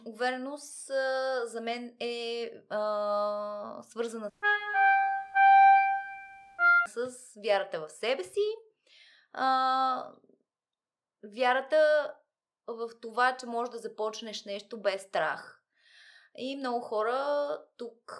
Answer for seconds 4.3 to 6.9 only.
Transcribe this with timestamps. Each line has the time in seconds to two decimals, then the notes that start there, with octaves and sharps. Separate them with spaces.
4.43 G#4
4.74 G5
5.36 G5
6.59 F5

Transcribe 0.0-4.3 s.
увереност а, за мен е а, свързана